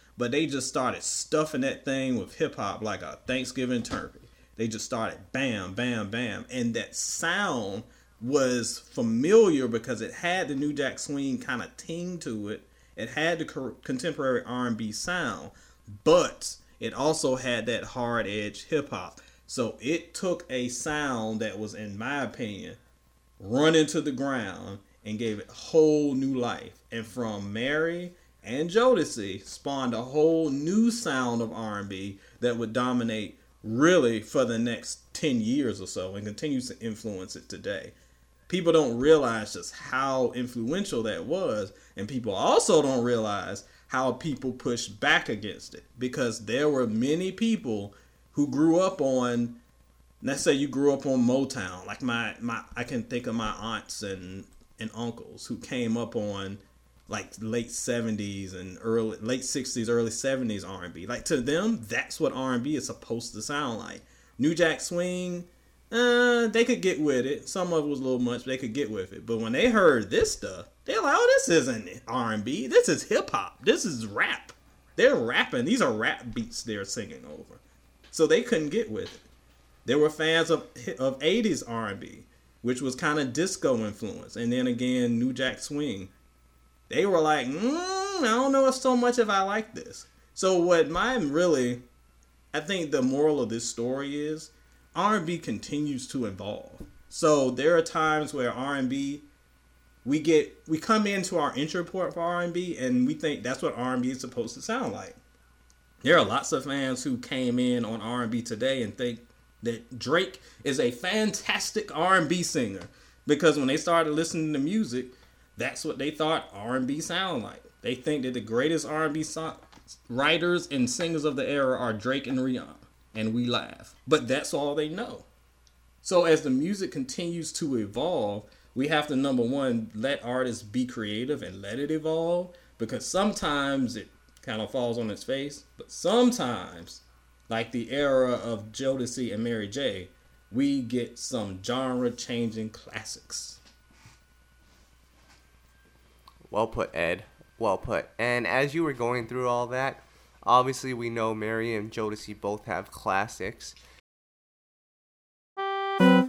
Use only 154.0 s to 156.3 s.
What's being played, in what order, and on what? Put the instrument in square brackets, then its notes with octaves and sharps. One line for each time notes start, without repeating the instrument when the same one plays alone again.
[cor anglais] G4
[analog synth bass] F#3 [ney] C4 [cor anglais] B4